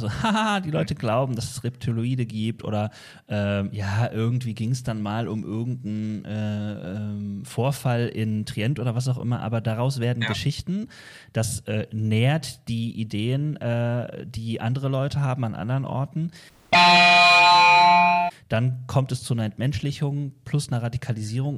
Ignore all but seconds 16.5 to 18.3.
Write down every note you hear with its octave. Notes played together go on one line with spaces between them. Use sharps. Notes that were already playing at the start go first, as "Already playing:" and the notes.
F5 A5